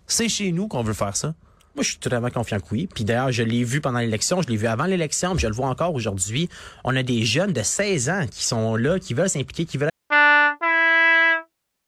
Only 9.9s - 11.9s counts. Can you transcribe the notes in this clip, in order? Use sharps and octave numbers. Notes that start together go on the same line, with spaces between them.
D4
E4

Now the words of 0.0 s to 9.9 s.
C'est chez nous qu'on veut faire ça. Moi, je suis totalement confiant que oui. Puis d'ailleurs, je l'ai vu pendant l'élection, je l'ai vu avant l'élection, puis je le vois encore aujourd'hui. On a des jeunes de 16 ans qui sont là, qui veulent s'impliquer, qui veulent